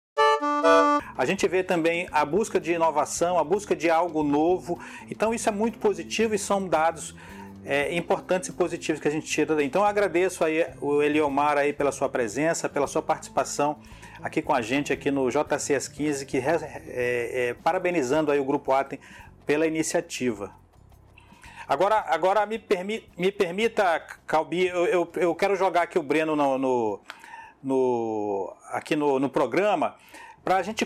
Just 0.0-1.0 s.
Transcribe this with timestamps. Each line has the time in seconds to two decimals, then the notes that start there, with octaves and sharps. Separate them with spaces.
0.18 A4 D5
0.41 D4
0.63 D4 B4 E5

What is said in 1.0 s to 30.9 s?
A gente vê também a busca de inovação, a busca de algo novo. Então isso é muito positivo e são dados é, importantes e positivos que a gente tira daí. Então eu agradeço aí o Eliomar aí pela sua presença, pela sua participação aqui com a gente aqui no JCS 15, que é, é, parabenizando aí o Grupo Atem pela iniciativa. Agora, agora me, permi, me permita, Calbi, eu, eu, eu, quero jogar aqui o Breno no, no, no aqui no, no programa para a gente